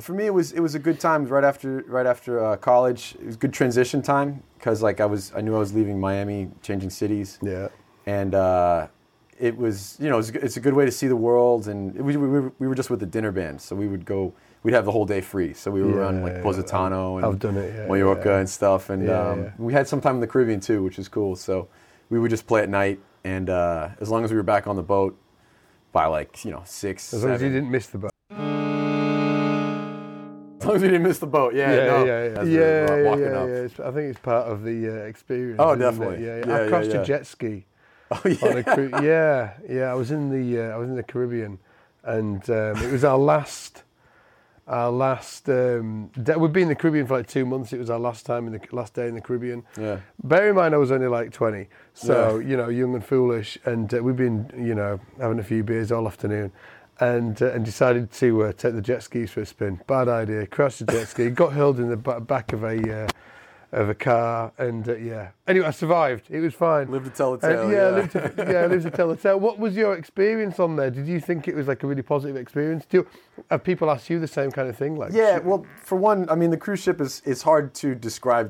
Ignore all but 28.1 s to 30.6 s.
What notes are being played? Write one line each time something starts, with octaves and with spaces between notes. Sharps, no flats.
D3 G#3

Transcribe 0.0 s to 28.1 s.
for me, it was it was a good time right after right after uh, college. It was good transition time because like I was I knew I was leaving Miami, changing cities. yeah, and uh, it was you know it's a, good- it's a good way to see the world and it, we, we, were, we were just with the dinner band so we would go we'd have the whole day free so we were Yeah, around like yeah, Positano and I've done it, yeah, Mallorca yeah. and stuff and Yeah, um, yeah. we had some time in the Caribbean too which is cool so we would just play at night and uh, as long as we were back on the boat by like you know six as long as you didn't miss the boat.